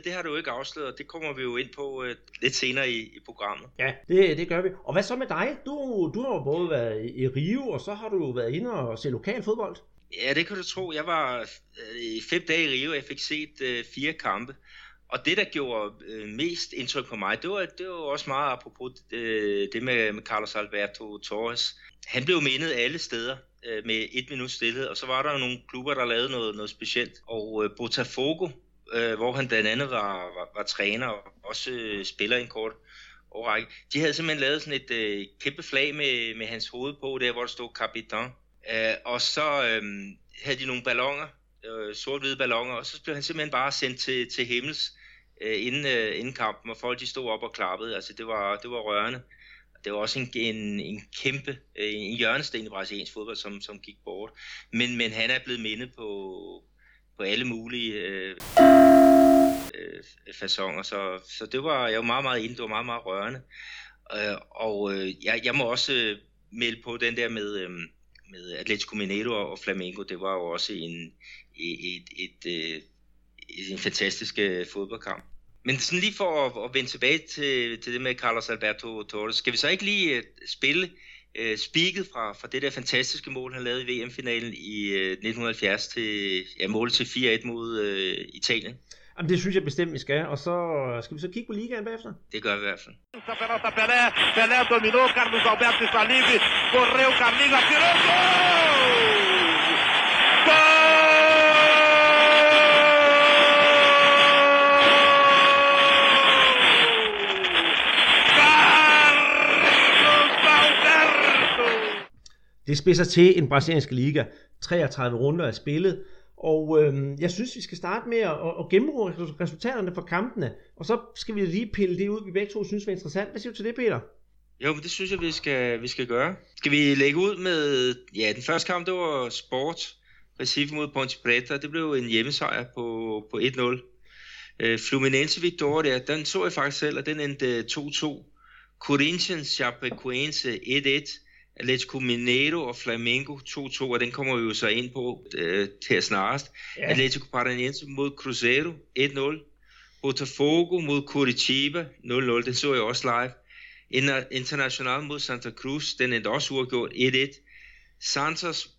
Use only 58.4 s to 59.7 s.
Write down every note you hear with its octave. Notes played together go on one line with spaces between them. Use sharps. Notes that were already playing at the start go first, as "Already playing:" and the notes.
C#4 F4 E5 F5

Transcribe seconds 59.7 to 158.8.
øh, fasonger, så, så det var jeg var meget, meget inde, det var meget, meget rørende. Øh, og øh, jeg, jeg må også øh, melde på den der med, øh, med Atletico Mineiro og Flamengo, det var jo også en, et, et, et, et, en fantastisk øh, fodboldkamp. Men sådan lige for at, at vende tilbage til, til det med Carlos Alberto Torres, skal vi så ikke lige uh, spille øh, spiket fra, fra det der fantastiske mål, han lavede i VM-finalen i øh, 1970 til ja, målet til 4-1 mod øh, Italien. Jamen, det synes jeg bestemt, vi skal. Og så skal vi så kigge på ligaen bagefter? Det gør vi i hvert fald. Pelota Pelé, Pelé dominou, Carlos Alberto está livre, correu, Carlinhos atirou, gol! Det spidser til en brasiliansk liga. 33 runder er spillet. Og øh, jeg synes, vi skal starte med at, at gennemgå resultaterne fra kampene. Og så skal vi lige pille det ud, vi begge to synes var interessant. Hvad siger du til det, Peter? Jo, men det synes jeg, vi skal, vi skal gøre. Skal vi lægge ud med... Ja, den første kamp, det var Sport. Recife mod Ponte Preta. Det blev en hjemmesejr på, på 1-0. Øh, Fluminense Victoria, den så jeg faktisk selv, og den endte 2-2. Corinthians Chapecoense 1-1. Atletico Mineiro og Flamengo 2-2, og den kommer vi jo så ind på øh, til snarest. Ja. Atletico Paranaense mod Cruzeiro 1-0. Botafogo mod Curitiba 0-0, den så jeg også live. International mod Santa Cruz, den endte også uafgjort 1-1. Santos